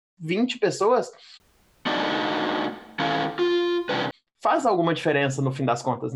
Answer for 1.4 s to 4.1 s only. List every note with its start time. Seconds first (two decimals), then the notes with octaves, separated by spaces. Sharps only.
1.86 A3 D4 D#4 F#4 D5 D#5
2.99 D#3 C#4 E4 A4 F5
3.39 F4
3.89 C3 D#3 E3 C#4 D4 B4